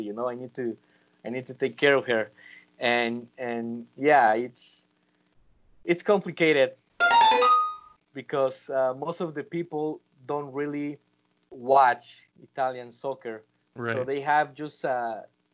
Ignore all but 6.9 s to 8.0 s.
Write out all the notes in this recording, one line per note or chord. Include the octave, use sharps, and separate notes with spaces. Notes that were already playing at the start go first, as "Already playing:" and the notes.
F5
A#5
A5
B4
D#6